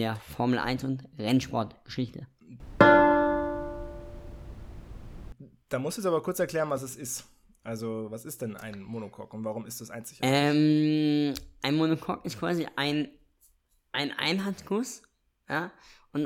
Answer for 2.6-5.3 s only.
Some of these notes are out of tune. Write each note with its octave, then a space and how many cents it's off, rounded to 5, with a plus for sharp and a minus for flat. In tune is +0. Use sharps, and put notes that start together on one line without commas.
D4 +0 F4 -25